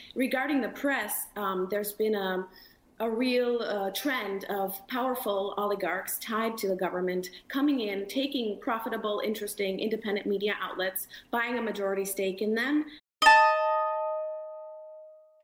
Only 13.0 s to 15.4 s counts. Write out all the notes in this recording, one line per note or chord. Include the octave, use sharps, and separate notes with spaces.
D#5 A5